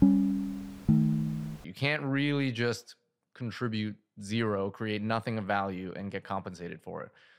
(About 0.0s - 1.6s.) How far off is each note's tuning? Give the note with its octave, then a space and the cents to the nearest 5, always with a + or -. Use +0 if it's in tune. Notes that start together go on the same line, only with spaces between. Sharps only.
G3 +10 C#4 +0
D#3 +0 A3 -10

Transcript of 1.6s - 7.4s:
You can't really just contribute zero, create nothing of value, and get compensated for it.